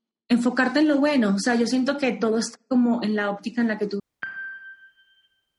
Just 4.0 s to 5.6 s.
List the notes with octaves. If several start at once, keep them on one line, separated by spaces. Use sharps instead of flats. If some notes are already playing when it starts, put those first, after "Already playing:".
G6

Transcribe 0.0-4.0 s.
enfocarte en lo bueno. O sea, yo siento que todo está como en la óptica en la que tú